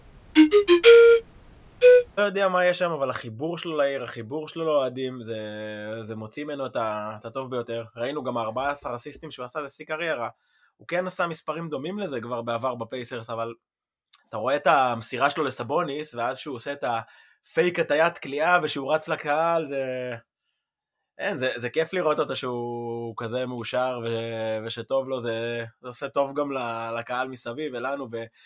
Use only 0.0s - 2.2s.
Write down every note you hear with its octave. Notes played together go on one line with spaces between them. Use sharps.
D#4
G#4
F4
A#4
B4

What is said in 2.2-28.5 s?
יודע מה יש שם, אבל החיבור שלו לעיר, החיבור שלו לאוהדים, זה, זה מוציא ממנו את, הטוב ביותר. ראינו גם 14 אסיסטים שהוא עשה, זה שיא קריירה. הוא כן עשה מספרים דומים לזה כבר בעבר בפייסרס, אבל אתה רואה את המסירה שלו לסבוניס, ואז שהוא עושה את הפייק הטיית כליאה ושהוא רץ לקהל, זה... אין, זה, זה כיף לראות אותו שהוא כזה מאושר ו, ושטוב לו, זה, זה עושה טוב גם לקהל מסביב ולנו, ו,